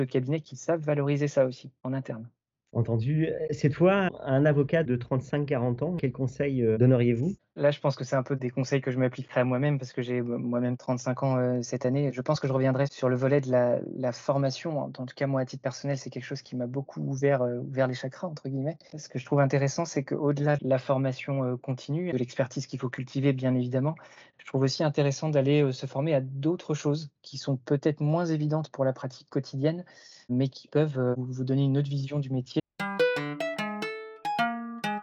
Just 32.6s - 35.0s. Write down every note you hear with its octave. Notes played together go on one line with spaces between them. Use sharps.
G3
B4
D3
E5
G#3
A4
G#5
A#3
G#3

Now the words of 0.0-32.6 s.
de cabinets qui savent valoriser ça aussi en interne. Entendu. Cette fois, un avocat de 35-40 ans, quel conseil euh, donneriez-vous? Là, je pense que c'est un peu des conseils que je m'appliquerai à moi-même parce que j'ai moi-même 35 ans euh, cette année. Je pense que je reviendrai sur le volet de la, formation. En tout cas, moi, à titre personnel, c'est quelque chose qui m'a beaucoup ouvert, euh, les chakras, entre guillemets. Ce que je trouve intéressant, c'est qu'au-delà de la formation euh, continue, de l'expertise qu'il faut cultiver, bien évidemment, je trouve aussi intéressant d'aller se former à d'autres choses qui sont peut-être moins évidentes pour la pratique quotidienne, mais qui peuvent vous donner une autre vision du métier.